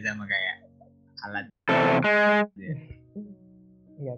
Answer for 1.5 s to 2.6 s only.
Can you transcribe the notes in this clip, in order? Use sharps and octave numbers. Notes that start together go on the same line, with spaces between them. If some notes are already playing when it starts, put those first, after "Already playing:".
E2 C3 A4
G#3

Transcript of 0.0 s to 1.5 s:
sama kayak alat